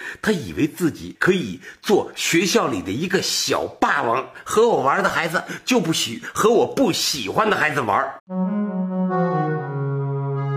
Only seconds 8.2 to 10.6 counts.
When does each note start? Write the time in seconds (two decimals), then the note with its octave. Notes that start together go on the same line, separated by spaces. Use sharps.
8.29 F#3
8.45 G#3
8.66 F#3
8.88 F#3
9.08 F3 F#4
9.30 D#3
9.51 C#3
10.35 G#4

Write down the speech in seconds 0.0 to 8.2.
他以为自己可以做学校里的一个小霸王，和我玩的孩子就不许和我不喜欢的孩子玩。